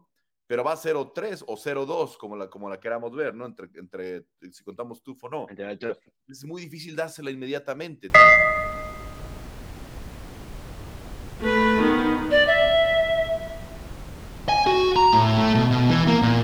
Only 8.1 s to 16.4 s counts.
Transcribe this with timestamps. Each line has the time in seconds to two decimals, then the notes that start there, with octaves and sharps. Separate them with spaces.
8.14 D#5 D#6 B6 C7
11.41 A3 B4
11.81 D#3 B3
12.31 D5
12.47 E5
14.49 G#5
14.67 F#4
14.96 A#5
15.13 A2
15.37 A3
15.55 B2
15.71 B2
15.89 E3
16.08 A#3
16.22 A#2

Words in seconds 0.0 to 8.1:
Pero va a 0-3 o 0-2, como la, como la queramos ver, ¿no? Entre, entre si contamos tú o no. Es muy difícil dársela inmediatamente.